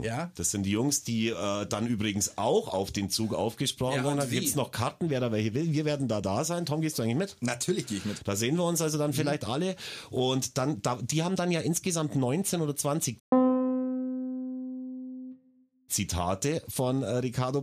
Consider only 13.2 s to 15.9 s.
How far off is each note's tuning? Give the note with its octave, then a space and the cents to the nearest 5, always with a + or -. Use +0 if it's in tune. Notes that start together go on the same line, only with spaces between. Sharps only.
C4 -35